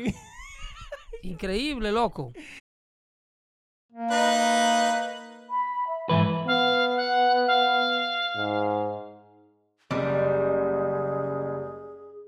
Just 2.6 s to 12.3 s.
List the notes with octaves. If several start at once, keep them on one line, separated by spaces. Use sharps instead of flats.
A#3
D#4 B4
B5
E5
G#2 E3 B4 E5
B3 F5
F#5
F5
G#2
F#1 G3 B3 G#4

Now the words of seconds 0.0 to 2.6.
Sí. Increíble, loco.